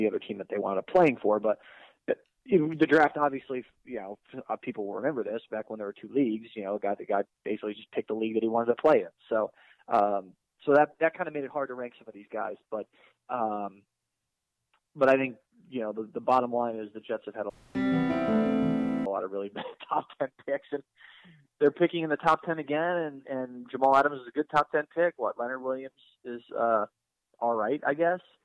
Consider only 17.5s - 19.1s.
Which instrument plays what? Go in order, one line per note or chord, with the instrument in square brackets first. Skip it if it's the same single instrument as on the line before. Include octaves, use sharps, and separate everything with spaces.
[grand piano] G3 [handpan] C4
[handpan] E3 [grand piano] B3
[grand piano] C4 [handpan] E4
[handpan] A3 [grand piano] D4
[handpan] C4
E3
E4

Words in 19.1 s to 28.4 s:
lot of really bad top ten picks and they're picking in the top ten again and and Jamal Adams is a good top ten pick. What Leonard Williams is uh all right I guess